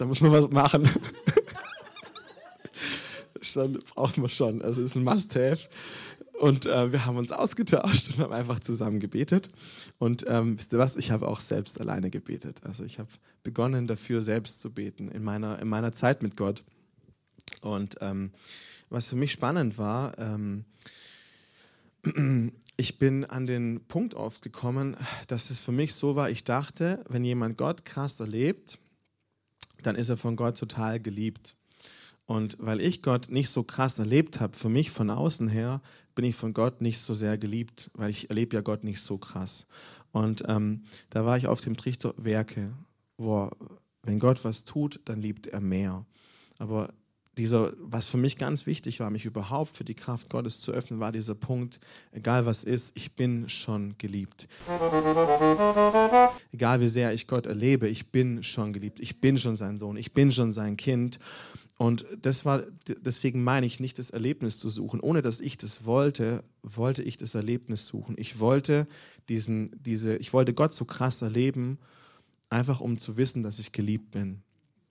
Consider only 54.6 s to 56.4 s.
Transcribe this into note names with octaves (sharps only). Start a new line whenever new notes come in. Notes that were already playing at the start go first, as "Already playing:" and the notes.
F3
E3
D#3
D#3
E3
D3
D#3
G#3
G#3
A3
B3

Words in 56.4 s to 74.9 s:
Egal wie sehr ich Gott erlebe, ich bin schon geliebt. Ich bin schon sein Sohn. Ich bin schon sein Kind. Und das war, deswegen meine ich nicht das Erlebnis zu suchen. Ohne dass ich das wollte, wollte ich das Erlebnis suchen. Ich wollte diesen, diese, ich wollte Gott so krass erleben, einfach um zu wissen, dass ich geliebt bin.